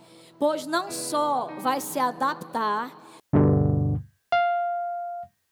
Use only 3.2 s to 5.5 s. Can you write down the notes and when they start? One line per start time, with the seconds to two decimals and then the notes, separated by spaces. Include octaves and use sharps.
3.33 D2 G2 B2 D3
4.32 F5